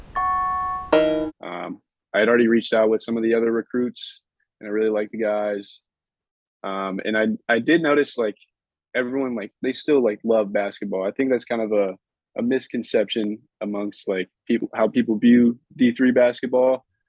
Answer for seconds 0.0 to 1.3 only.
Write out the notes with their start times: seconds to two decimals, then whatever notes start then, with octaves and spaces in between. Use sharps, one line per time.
0.15 F#5 C#6 A6
0.93 E3 D#4 A#4 D#5